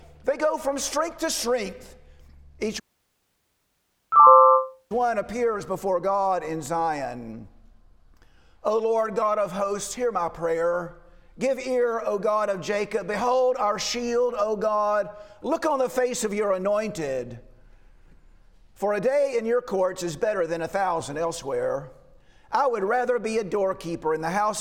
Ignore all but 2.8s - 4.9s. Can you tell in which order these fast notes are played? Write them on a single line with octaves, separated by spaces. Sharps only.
E6 D6 A5 C6 C5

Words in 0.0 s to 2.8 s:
They go from strength to strength. Each